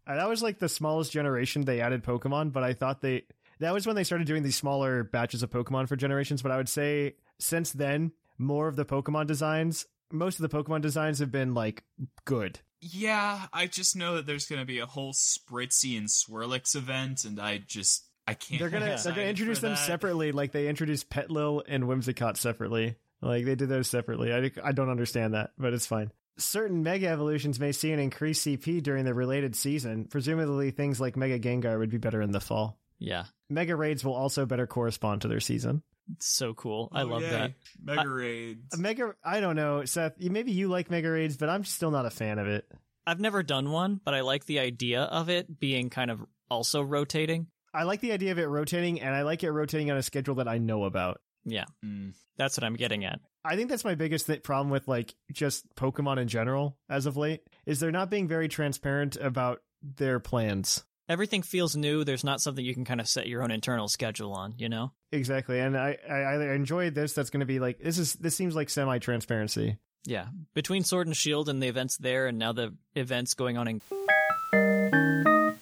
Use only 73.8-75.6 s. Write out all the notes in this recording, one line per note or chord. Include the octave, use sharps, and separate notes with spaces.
G4
D#5 G5 G#6 B6 C#7
E6
G3 A#4 D#5 A6 C7
D#3 C#4 G6 A6
A3 D#4 D#5 D#6 A#6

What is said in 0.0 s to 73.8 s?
Uh, That was like the smallest generation they added Pokemon, but I thought they, that was when they started doing these smaller batches of Pokemon for generations. But I would say since then, more of the Pokemon designs, most of the Pokemon designs have been like good. Yeah, I just know that there's going to be a whole Spritzee and Swirlix event, and I just I can't. They're gonna, they're gonna introduce them that. separately, like they introduced Petilil and Whimsicott separately. Like they did those separately. I, I don't understand that, but it's fine. Certain Mega Evolutions may see an increased CP during the related season. Presumably, things like Mega Gengar would be better in the fall. Yeah, Mega Raids will also better correspond to their season. It's so cool. I Oh, love yay. that. Mega Raids. Mega, I don't know, Seth. Maybe you like Mega Raids, but I'm still not a fan of it. I've never done one, but I like the idea of it being kind of also rotating. I like the idea of it rotating, and I like it rotating on a schedule that I know about. Yeah, Mm. that's what I'm getting at. I think that's my biggest th- problem with like just Pokemon in general as of late is they're not being very transparent about their plans. Everything feels new. There's not something you can kind of set your own internal schedule on, you know? Exactly, and I I, I enjoy this. That's going to be like this is this seems like semi transparency. Yeah. Between Sword and Shield and the events there and now the events going on and